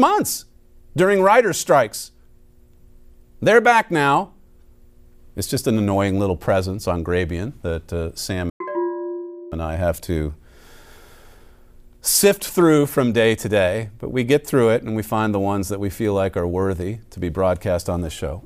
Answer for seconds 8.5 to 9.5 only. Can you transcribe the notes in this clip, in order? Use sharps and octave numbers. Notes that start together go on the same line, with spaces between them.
F#4
D5
F4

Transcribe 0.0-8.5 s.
months during writers' strikes. They're back now. It's just an annoying little presence on Grabien that uh, Sam